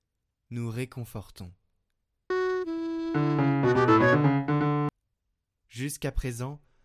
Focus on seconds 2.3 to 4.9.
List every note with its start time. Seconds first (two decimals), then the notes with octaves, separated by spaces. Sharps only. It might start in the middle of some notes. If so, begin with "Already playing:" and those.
Already playing: F#4
2.65 E4
3.14 D3
3.38 C#3
3.63 B2 F#4
3.75 B2 G4
3.87 A2 A4
4.00 B2 C#5
4.13 D3
4.24 C#3
4.48 D3
4.61 D3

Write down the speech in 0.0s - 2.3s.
nous réconfortons.